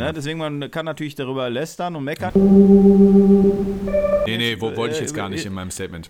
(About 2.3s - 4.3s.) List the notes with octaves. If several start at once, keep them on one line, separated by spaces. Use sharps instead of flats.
G3
D5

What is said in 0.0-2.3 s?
Ne? Deswegen, man kann natürlich darüber lästern und meckern.